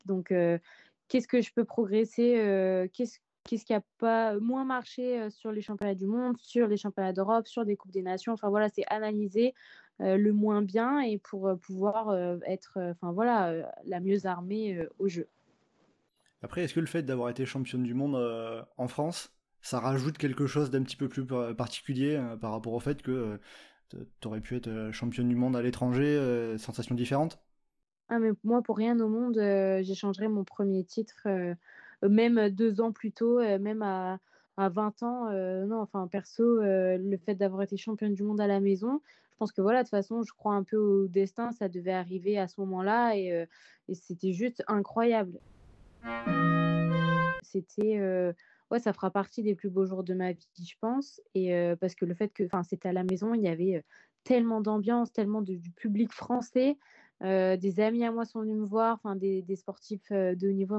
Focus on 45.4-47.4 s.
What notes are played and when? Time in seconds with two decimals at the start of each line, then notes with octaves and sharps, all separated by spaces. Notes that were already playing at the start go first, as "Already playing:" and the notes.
46.04 A#2 A#3
46.26 E3 C#4 D#5
46.90 C5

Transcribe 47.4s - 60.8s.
C'était, ouais, ça fera partie des plus beaux jours de ma vie, je pense. Et parce que le fait que, c'était à la maison, il y avait tellement d'ambiance, tellement du public français. Euh, des amis à moi sont venus me voir, des, sportifs euh, de haut niveau